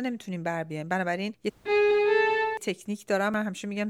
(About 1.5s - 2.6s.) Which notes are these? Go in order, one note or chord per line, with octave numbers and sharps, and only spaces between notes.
G#4
A4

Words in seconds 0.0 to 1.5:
نمی‌تونیم بر بیایم. بنابراین یه